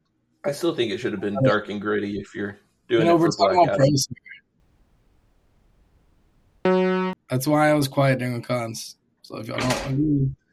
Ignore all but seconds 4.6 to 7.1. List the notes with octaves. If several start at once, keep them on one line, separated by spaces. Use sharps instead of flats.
F#3